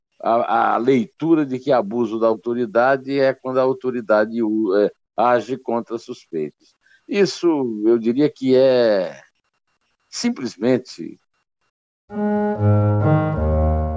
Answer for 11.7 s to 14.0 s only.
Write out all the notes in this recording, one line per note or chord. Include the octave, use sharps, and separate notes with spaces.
G#3
G#2
D#3
D#2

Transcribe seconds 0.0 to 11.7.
a, a, leitura de que abuso da autoridade é quando a autoridade é, age contra suspeitos. Isso eu diria que é simplesmente